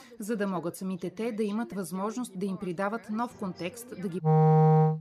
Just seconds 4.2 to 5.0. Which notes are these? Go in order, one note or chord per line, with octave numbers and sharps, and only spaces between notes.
D#3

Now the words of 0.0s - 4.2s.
за да могат самите те да имат възможност да им придават нов контекст, да ги